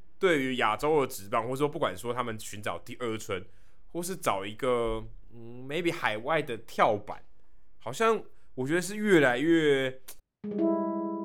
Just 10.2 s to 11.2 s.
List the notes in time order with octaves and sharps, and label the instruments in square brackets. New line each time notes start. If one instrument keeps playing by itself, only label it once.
[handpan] G#3
G3
E4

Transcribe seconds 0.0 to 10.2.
对于亚洲的职棒，或者说不管说他们寻找第二春，或是找一个嗯，maybe 海外的跳板，好像我觉得是越来越